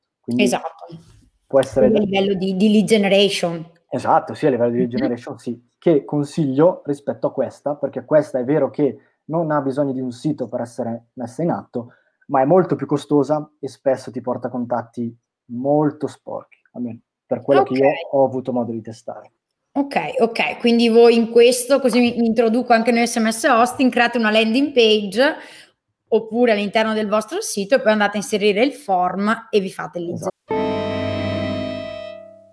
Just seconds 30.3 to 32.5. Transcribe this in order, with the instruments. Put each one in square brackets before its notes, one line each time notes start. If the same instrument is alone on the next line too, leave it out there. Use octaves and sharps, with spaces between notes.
[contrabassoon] G#1 [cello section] G2 C4 E4 [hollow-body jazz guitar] A4 [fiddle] D#5 E5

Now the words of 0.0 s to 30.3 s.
Quindi esatto. può essere... a livello di, di lead generation. Esatto, sì, a livello di lead generation sì, che consiglio rispetto a questa, perché questa è vero che non ha bisogno di un sito per essere messa in atto, ma è molto più costosa e spesso ti porta contatti molto sporchi, almeno per quello okay. che io ho avuto modo di testare. Ok, ok, quindi voi in questo, così mi, mi introduco anche noi SMS hosting, create una landing page oppure all'interno del vostro sito e poi andate a inserire il form e vi fate lead esatto.